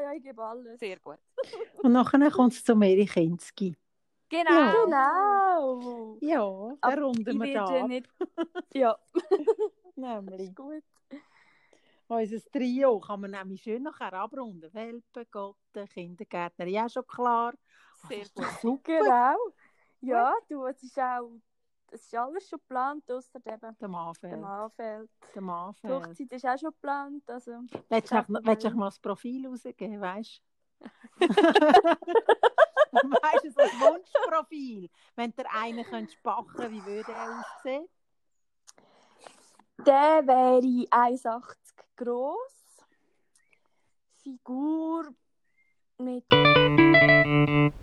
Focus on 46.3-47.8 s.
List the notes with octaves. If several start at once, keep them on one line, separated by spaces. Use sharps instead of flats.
D3 B4
D5
D3 B4
D3 E4
E5
D3
E5
D3
D3